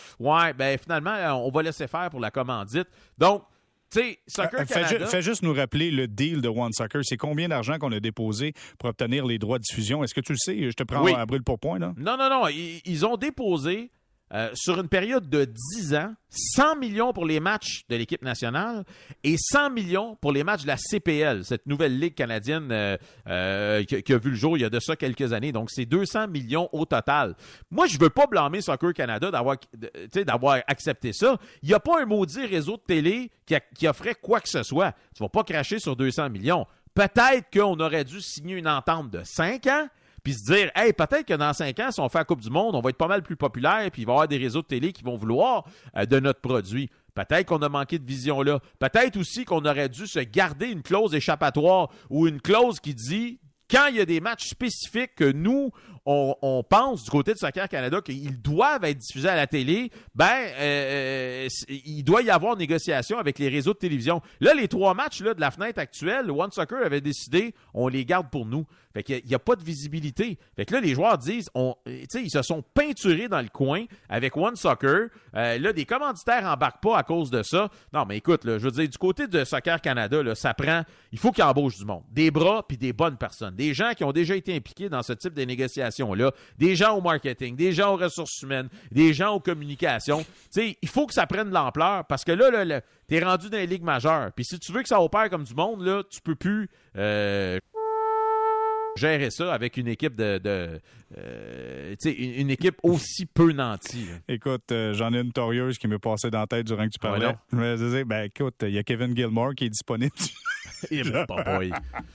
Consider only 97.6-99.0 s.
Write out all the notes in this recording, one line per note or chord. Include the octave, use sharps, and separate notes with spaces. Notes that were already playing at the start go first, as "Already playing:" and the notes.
A4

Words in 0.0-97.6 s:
Ouais, ben finalement, on va laisser faire pour la commandite. Donc, sais, Soccer euh, Canada... Fais, juste nous rappeler le deal de One Soccer. C'est combien d'argent qu'on a déposé pour obtenir les droits de diffusion? Est-ce que tu le sais? Je te prends à brûle pour point, là. Non, non, non. ils ont déposé euh, sur une période de 10 ans, 100 millions pour les matchs de l'équipe nationale et 100 millions pour les matchs de la CPL, cette nouvelle ligue canadienne euh, euh, qui, a vu le jour il y a de ça quelques années. Donc, c'est 200 millions au total. Moi, je veux pas blâmer Soccer Canada d'avoir d'avoir accepté ça. Il y a pas un maudit réseau de télé qui, qui offrait quoi que ce soit. Tu vas pas cracher sur 200 millions. Peut-être qu'on aurait dû signer une entente de 5 ans puis se dire, hey, peut-être que dans cinq ans, si on fait la Coupe du Monde, on va être pas mal plus populaire, puis il va y avoir des réseaux de télé qui vont vouloir euh, de notre produit. Peut-être qu'on a manqué de vision là. Peut-être aussi qu'on aurait dû se garder une clause échappatoire ou une clause qui dit quand il y a des matchs spécifiques que nous, on, on pense du côté de Soccer Canada qu'ils doivent être diffusés à la télé, ben euh, il doit y avoir négociation avec les réseaux de télévision. Là, les trois matchs là, de la fenêtre actuelle, One Soccer avait décidé, on les garde pour nous. Fait qu'il n'y a, pas de visibilité. Fait que là, les joueurs disent, on, ils se sont peinturés dans le coin avec One Soccer. Euh, là, des commanditaires embarquent pas à cause de ça. Non, mais écoute, là, je veux dire, du côté de Soccer Canada, là, ça prend, il faut qu'il embauche du monde. Des bras puis des bonnes personnes. Des gens qui ont déjà été impliqués dans ce type de négociations-là. Des gens au marketing, des gens aux ressources humaines, des gens aux communications. Tu sais, il faut que ça prenne de l'ampleur parce que là, là, t'es rendu dans les ligues majeures. Puis si tu veux que ça opère comme du monde, là, tu peux plus euh,